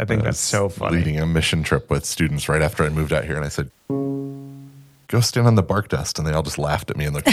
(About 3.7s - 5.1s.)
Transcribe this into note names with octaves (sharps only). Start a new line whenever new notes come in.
C#3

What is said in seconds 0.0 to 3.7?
I think that's so funny. Leading a mission trip with students right after I moved out here, and I said,